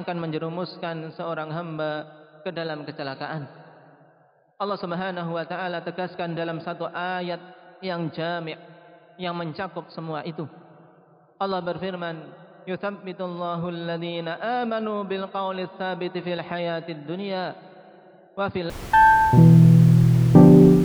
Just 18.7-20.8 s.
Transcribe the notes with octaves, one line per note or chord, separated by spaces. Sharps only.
A5 G6
B2 E3
D3 F3 B3 D4 G4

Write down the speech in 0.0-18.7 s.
akan menjerumuskan seorang hamba ke dalam kecelakaan. Allah Subhanahu wa taala tegaskan dalam satu ayat yang jami' yang mencakup semua itu. Allah berfirman, "Yuthabbitu Allahu alladhina amanu bil qawli tsabit fil hayatid dunya wa fil